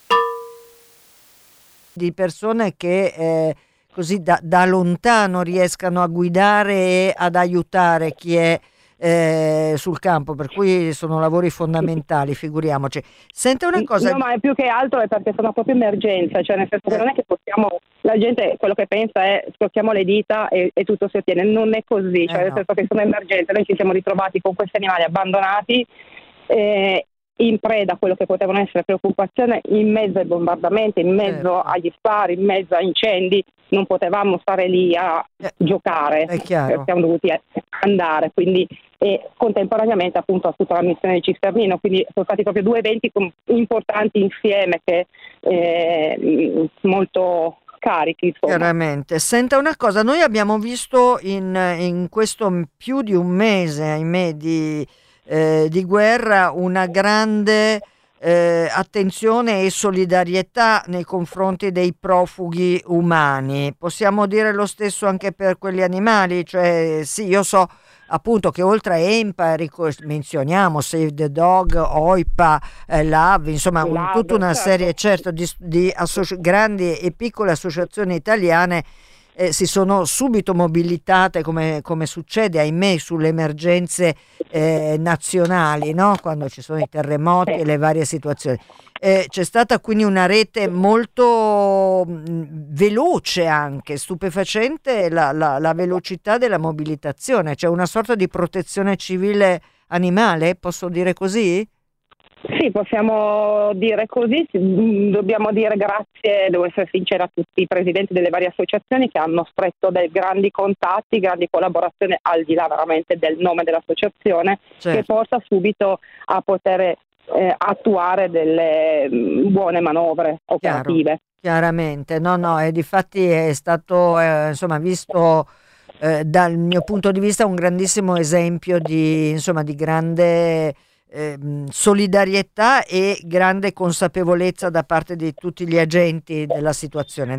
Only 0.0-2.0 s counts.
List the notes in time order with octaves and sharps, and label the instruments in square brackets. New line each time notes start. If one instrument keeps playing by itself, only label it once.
[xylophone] A#4 B5 D6 A6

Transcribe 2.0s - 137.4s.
di persone che così da, da lontano riescano a guidare e ad aiutare chi è eh, sul campo, per cui sono lavori fondamentali, figuriamoci. Senta una cosa. No, ma è più che altro è perché sono proprio emergenza, cioè nel senso che non è che possiamo, la gente quello che pensa è scocchiamo le dita e, e tutto si ottiene, non è così, cioè eh nel no. senso che sono emergenze, noi ci siamo ritrovati con questi animali abbandonati eh, in preda a quello che potevano essere preoccupazioni in mezzo ai bombardamenti, in mezzo certo. agli spari, in mezzo a incendi, non potevamo stare lì a eh, giocare, siamo dovuti andare, quindi e contemporaneamente appunto a tutta la missione di Cisternino, quindi sono stati proprio due eventi importanti insieme che eh, molto carichi. Insomma. Chiaramente. Senta una cosa, noi abbiamo visto in, in questo più di un mese, ahimè, di eh, di guerra una grande eh, attenzione e solidarietà nei confronti dei profughi umani. Possiamo dire lo stesso anche per quegli animali, cioè sì, io so appunto che oltre a EMPA menzioniamo Save the Dog, OIPA, eh, LAV, insomma un, tutta una certo. serie certo di, di grandi e piccole associazioni italiane eh, si sono subito mobilitate come, come, succede ahimè sulle emergenze eh, nazionali, no? quando ci sono i terremoti e le varie situazioni. Eh, c'è stata quindi una rete molto mh, veloce anche, stupefacente la, la, la velocità della mobilitazione, c'è una sorta di protezione civile animale, posso dire così? Sì, possiamo dire così, mm, dobbiamo dire grazie, devo essere sincera, a tutti i presidenti delle varie associazioni che hanno stretto dei grandi contatti, grandi collaborazioni al di là veramente del nome dell'associazione certo. che porta subito a poter eh, attuare delle mh, mm, buone manovre operative. Chiaro, chiaramente, no, no, e difatti è stato eh, insomma visto eh, dal mio punto di vista un grandissimo esempio di, insomma, di grande eh, solidarietà e grande consapevolezza da parte di tutti gli agenti della situazione,